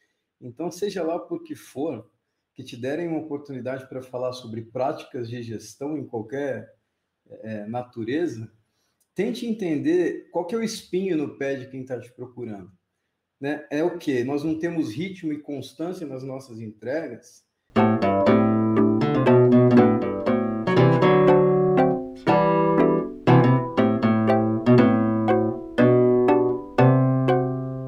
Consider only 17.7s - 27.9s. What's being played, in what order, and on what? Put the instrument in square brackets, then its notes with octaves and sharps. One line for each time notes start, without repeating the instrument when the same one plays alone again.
[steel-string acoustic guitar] A2 [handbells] G4 C5 F#5 A5
[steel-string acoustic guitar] G2
[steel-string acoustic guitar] A2 [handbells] C4 G4 C5
[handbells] A3 D4 G4
[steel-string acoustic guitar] D3
C3
[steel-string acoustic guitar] B2 [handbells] F#4 C5 E5 A5
[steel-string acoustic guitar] B2
B2
[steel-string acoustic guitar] A2 [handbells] D4 F#4 B4 F#5
[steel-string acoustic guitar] G2
[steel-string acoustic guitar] A2 [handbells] B3 F#4 C5
[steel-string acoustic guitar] F#3
[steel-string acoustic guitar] C3 E3 [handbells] C4 G4 D5
[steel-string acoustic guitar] D3 F#3
[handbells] D4 F#4 C5 F#5 A5
C4 F#4 C5 E5 G5
[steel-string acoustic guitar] E3 G3 [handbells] E4 G4 D5 F#5 A5
[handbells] B3 D4 F#4 A4 E5
[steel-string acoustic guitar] C3 E3 [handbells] F#4 C5 F#5 A5
[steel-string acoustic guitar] C3
[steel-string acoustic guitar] A2 [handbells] C4 G4 C5 E5
[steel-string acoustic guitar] A2
[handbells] G4 C5 E5 G5
[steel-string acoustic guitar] B2
[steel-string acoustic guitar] A2 [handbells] C4 E4 B4
[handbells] F#4 C5 F#5
[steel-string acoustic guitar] B2 [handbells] D4 F#4 B4 D5
[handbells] D4 G4 D5 F#5 A5
[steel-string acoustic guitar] C3 [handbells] G4 B4 D5 F#5 A5
[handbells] F#4 C5 F#5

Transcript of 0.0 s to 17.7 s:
Então, seja lá por que for, que te derem uma oportunidade para falar sobre práticas de gestão em qualquer é, natureza, tente entender qual que é o espinho no pé de quem está te procurando né, é o que? Nós não temos ritmo e constância nas nossas entregas,